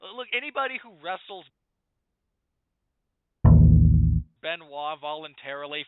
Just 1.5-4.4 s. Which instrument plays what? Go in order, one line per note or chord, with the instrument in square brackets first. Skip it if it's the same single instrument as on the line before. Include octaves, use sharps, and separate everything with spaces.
[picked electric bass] A1 D#2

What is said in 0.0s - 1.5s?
look, anybody who wrestles